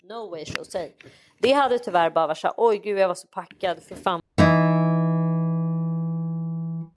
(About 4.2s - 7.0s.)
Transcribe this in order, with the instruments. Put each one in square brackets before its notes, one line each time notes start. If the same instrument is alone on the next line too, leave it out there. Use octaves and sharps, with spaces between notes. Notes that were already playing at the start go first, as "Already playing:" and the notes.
[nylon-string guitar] E3 D#4 E4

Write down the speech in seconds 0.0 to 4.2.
No way say. Det hade tyvärr bara varit så här, oj gud jag var så packad, för fan